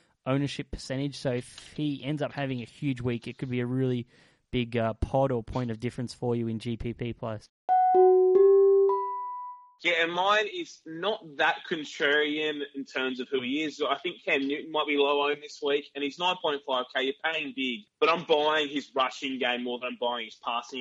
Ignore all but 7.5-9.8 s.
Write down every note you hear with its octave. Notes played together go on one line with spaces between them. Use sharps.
F#5
F#4
G4
B5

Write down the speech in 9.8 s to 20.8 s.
Yeah, and mine is not that contrarian in terms of who he is. I think Cam Newton might be low owned this week, and he's 9.5k. You're paying big, but I'm buying his rushing game more than I'm buying his passing